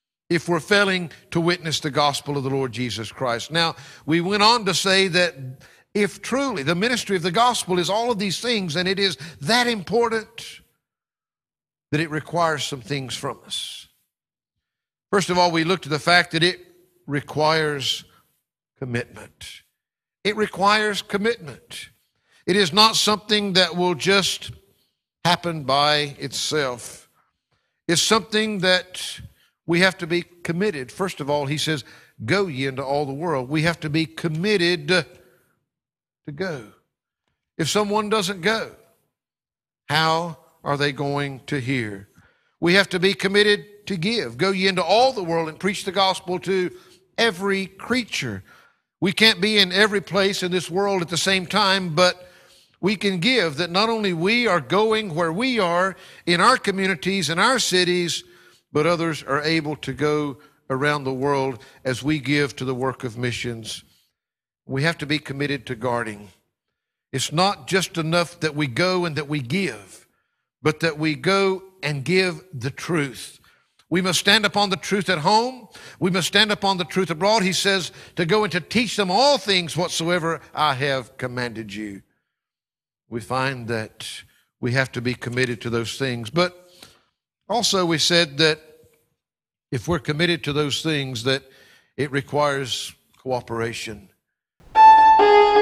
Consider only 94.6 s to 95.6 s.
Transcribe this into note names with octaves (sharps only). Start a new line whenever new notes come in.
A5
G#4